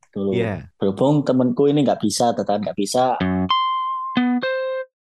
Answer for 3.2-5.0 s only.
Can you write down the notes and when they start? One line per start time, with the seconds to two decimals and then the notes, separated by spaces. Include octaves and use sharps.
3.21 F#2
3.50 C6
4.17 B3
4.43 C5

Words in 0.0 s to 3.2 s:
dulu. Iya. Berhubung temenku ini nggak bisa, tetap nggak bisa.